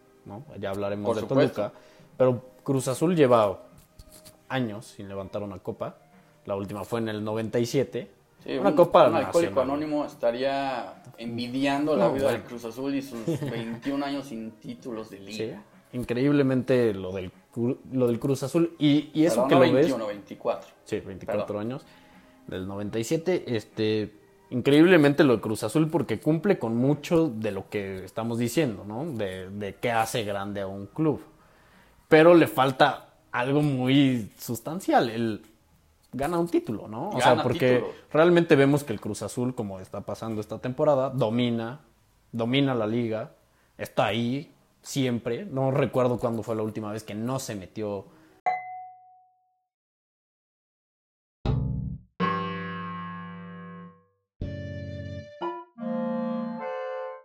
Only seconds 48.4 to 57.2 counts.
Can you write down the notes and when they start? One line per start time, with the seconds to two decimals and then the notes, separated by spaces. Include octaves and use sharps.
48.46 F#5
51.45 D1 B1
52.20 G2 F3 G3 C#6
54.41 F#2 A2 C#3 D5
55.41 F4 B5
55.78 F3 G#3 A#3
56.59 A4 C5 D5 F#5 A5 C6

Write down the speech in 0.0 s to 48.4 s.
¿no? Ya hablaremos Por de supuesto. Toluca. Pero Cruz Azul lleva años sin levantar una copa. La última fue en el 97. Sí, una un, copa un alcohólico nacional. anónimo estaría envidiando la vida bueno. del Cruz Azul y sus 21 años sin títulos de Sí, liga. increíblemente lo del, lo del Cruz Azul. Y, y eso Perdón, que no lo ves... 21, 24. Sí, 24 Perdón. años. Del 97. Este, increíblemente lo de Cruz Azul porque cumple con mucho de lo que estamos diciendo, ¿no? De, de qué hace grande a un club. Pero le falta algo muy sustancial. El gana un título, ¿no? O sea, porque realmente vemos que el Cruz Azul, como está pasando esta temporada, domina, domina la liga, está ahí siempre. No recuerdo cuándo fue la última vez que no se metió